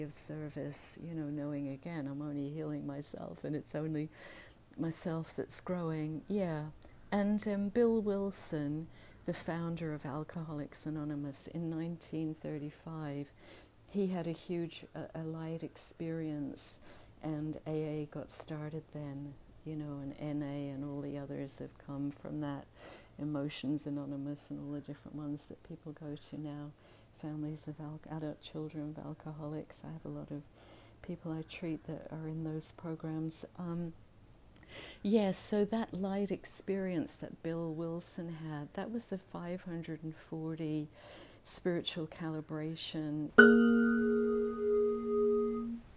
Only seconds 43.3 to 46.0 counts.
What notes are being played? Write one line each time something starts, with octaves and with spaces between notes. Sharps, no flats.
A#3 G#4 F6 F#6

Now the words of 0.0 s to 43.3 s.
of service, you know, knowing again I'm only healing myself and it's only myself that's growing. Yeah. And um, Bill Wilson, the founder of Alcoholics Anonymous in 1935, he had a huge a light experience and AA got started then, you know, and NA and all the others have come from that. Emotions Anonymous and all the different ones that people go to now families of al- adult children of alcoholics. I have a lot of people I treat that are in those programs. Um, yes, so that light experience that Bill Wilson had, that was the 540 spiritual calibration,